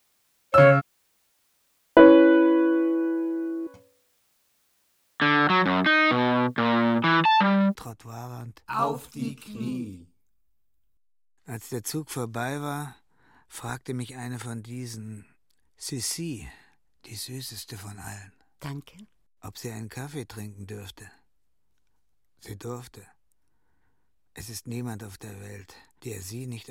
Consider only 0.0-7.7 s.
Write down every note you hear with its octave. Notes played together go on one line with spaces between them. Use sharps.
C#3 C#5 E6
C#4 E4 B4
D3
F#3
F#2
D#4
B2
A#2
E3
A5
G3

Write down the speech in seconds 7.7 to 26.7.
Trottoirrand auf die Knie. Als der Zug vorbei war, fragte mich eine von diesen, Sissi, die süßeste von allen. Danke. Ob sie einen Kaffee trinken dürfte. Sie durfte. Es ist niemand auf der Welt, der sie nicht